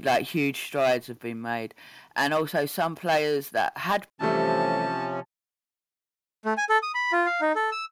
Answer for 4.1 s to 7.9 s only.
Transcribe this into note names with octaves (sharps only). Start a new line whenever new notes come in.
C3 E3 F3 G3 A3 C#4 A5
A3
G#5
A4
D#6
B5
F4
F5
D#4
A4
E6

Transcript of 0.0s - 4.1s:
like huge strides have been made. And also some players that had